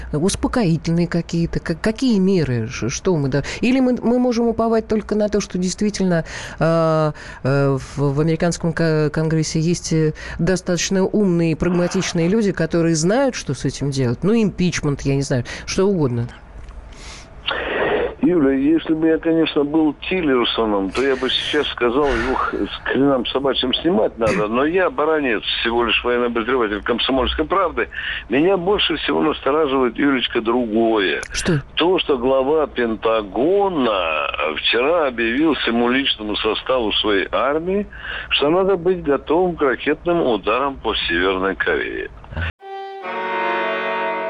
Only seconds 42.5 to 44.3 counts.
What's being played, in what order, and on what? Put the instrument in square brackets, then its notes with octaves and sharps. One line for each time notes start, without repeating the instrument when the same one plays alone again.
[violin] G4
[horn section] A2 F#3 A#3 D#4 [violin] F#4
[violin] F4
E4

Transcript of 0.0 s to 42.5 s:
успокоительные какие-то, как, какие меры, что мы, да? Или мы, мы можем уповать только на то, что действительно э, э, в, в американском ко- конгрессе есть э, достаточно умные, прагматичные люди, которые знают, что с этим делать. Ну, импичмент, я не знаю, что угодно. Юля, если бы я, конечно, был Тиллерсоном, то я бы сейчас сказал, его с хренам собачьим снимать надо. Но я баранец, всего лишь военный обозреватель комсомольской правды. Меня больше всего настораживает, Юлечка, другое. Что? То, что глава Пентагона вчера объявил всему личному составу своей армии, что надо быть готовым к ракетным ударам по Северной Корее.